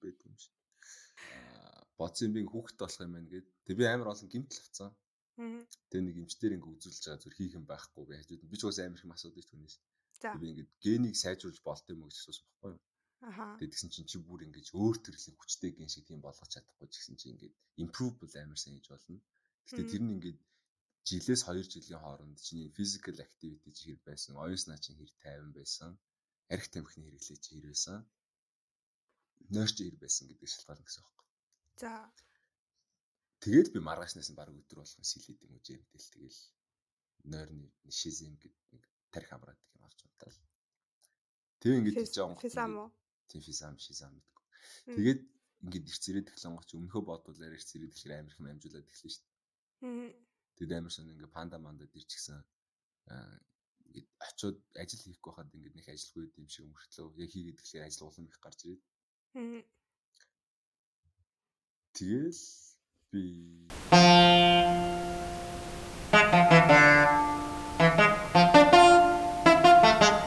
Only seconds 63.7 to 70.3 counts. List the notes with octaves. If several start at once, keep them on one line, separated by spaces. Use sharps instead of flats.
F3
G#3
F3
E3
D3
E3
G#3
F3
D4
F4
E4
F4
A3
G#3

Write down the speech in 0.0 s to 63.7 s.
байдаг юм шиг. Аа, бодсон би хүүхдтэй болох юм байна гэд. Тэг би амар олон гимтэл авцсан. Тэгээ нэг эмчтэр ингээ үзүүлж байгаа зүр хийх юм байхгүй би хажууд би ч бас амар их асуудаг түүнээс. Би ингээд генийг сайжруулж болт юм уу гэж асуусан байхгүй юу? Аха. Тэгээд тэгсэн чинь чи бүр ингэж өөр төрлийн хүчтэй ген шиг тийм болгож чадахгүй ч гэсэн чи ингээд improve амар сайн хийж болно. Гэтэ тэр нь ингээд жилээс 2 жилийн хооронд чиний physical activity чи хэр байсан, оюуснаа чи хэр тайван байсан, арх тамхины хэрэглээ чи хэр байсан, нойрч хэр байсан гэдэг шалтгаална гэсэн үг. За. Тэгээд би маргаашнаас нь баг өдөр болгон сэлээд юм уу жимтэл тэгэл нойрны шизм гэдэг нэг тарих амраад юм авч удаа. Тэг ингээд хийж байгаа юм. Физам уу? Тийм физам шизам гэдэг. Тэгээд ингээд ирц ирээд эхлэн гоч өмнөхөө бодвол ирц ирээд ихлээр амар хэм амжуулаад эхлэн шүү дээ. Тэгээд амар сон ингээд панда мандад ирчихсэн. Ингээд очиод ажил хийхгүй хахад ингээд нэг ажилгүй юм шиг өмөртлөө. Яг хийгээд ихлээр ажил улам их гарч ирээд. Тэгэл би